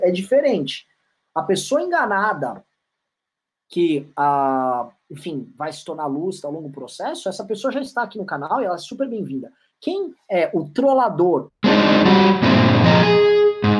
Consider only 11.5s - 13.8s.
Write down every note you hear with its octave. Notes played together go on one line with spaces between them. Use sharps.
G#3 C4 D4 D#4
G3 F#4
G2 A#2 D3 A3 C4
A#2 F3 G#4 D#5 A#5
G#4
G#2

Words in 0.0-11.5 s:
É diferente. A pessoa enganada que, ah, enfim, vai se tornar luz ao longo do processo, essa pessoa já está aqui no canal e ela é super bem-vinda. Quem é o trollador,